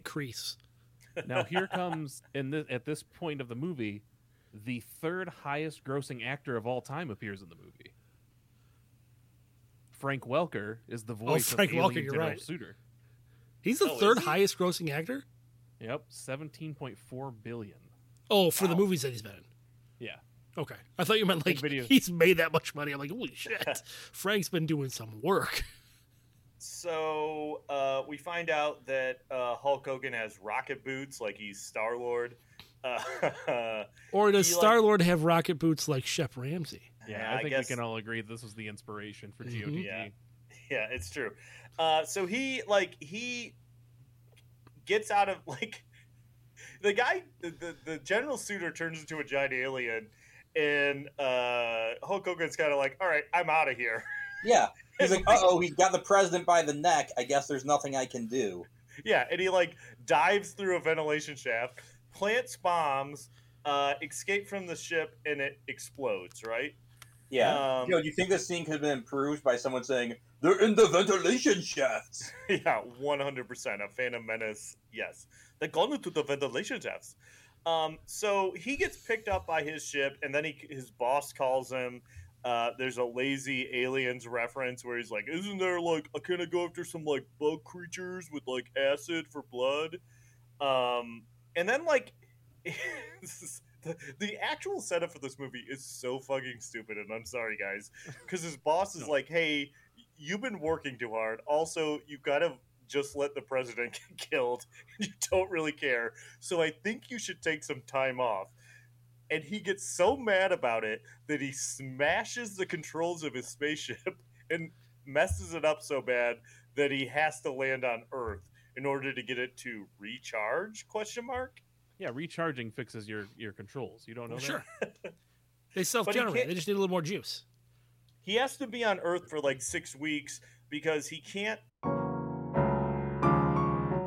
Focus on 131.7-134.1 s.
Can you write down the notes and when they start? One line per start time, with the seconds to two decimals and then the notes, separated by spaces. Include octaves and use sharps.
131.83 E2 C#3 F#3 A#3 C#4 C#6
132.53 C#2 C#3 F#3 A3 C#4
133.22 D#2 C#3 F3 G#3 D6
133.56 C#6
133.91 F#3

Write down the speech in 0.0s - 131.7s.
crease. Now here comes in this, at this point of the movie, the third highest grossing actor of all time appears in the movie. Frank Welker is the voice oh, Frank of Welker, Alien you're General right. Suter. He's the Oh, third he? highest grossing actor. Yep, seventeen point four billion. Oh, for the movies that he's been in. Yeah, Okay, I thought you meant like video. he's made that much money. I'm like, holy shit, Frank's been doing some work. So uh, we find out that uh, Hulk Hogan has rocket boots, like he's Star Lord. Uh, Or does Star Lord have rocket boots like Shep Ramsey? yeah. Yeah, I I think guess- we can all agree this was the inspiration for Mm-hmm. GOTG. Yeah. yeah, it's true. Uh, so he like he gets out of like the guy, the, the, the General Suitor turns into a giant alien, and uh, Hulk Hogan's kind of like, "All right, I'm out of here." Yeah. He's like, uh oh, he's got the president by the neck. I guess there's nothing I can do. Yeah, and he like dives through a ventilation shaft, plants bombs, uh, escape from the ship, and it explodes. Right? Yeah. Um, Yo, do you think this scene could have been improved by someone saying, they're in the ventilation shafts? yeah, one hundred percent. A Phantom Menace. Yes, they're gone into the ventilation shafts. Um, so he gets picked up by his ship, and then he his boss calls him. Uh, there's a lazy aliens reference where he's like, "Isn't there like I can't I go after some like bug creatures with like acid for blood?" Um, and then like is- the, the actual setup for this movie is so fucking stupid, and I'm sorry guys, because his boss is like, "Hey, you've been working too hard. Also, you gotta just let the president get killed. You don't really care. So I think you should take some time off. And he gets so mad about it that he smashes the controls of his spaceship and messes it up so bad that he has to land on Earth in order to get it to recharge? Question mark. Yeah, recharging fixes your your controls. You don't know that? Sure. They self-generate. They just need a little more juice. He has to be on Earth for like six weeks because he can't